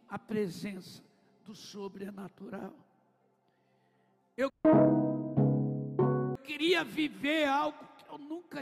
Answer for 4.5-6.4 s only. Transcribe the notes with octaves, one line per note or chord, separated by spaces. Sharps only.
D#4
C#3 G#3 B3 E4
C#3 G#3 B3
C#3 G#3 B3 F#4